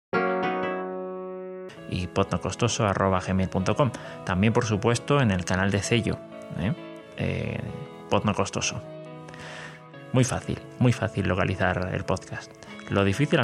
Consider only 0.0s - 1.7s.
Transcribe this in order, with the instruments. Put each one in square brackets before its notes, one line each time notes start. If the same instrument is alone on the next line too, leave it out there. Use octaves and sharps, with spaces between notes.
[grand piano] F#3 [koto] A#3 C#4
[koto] B3 D#4 [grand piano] F#4
[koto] E4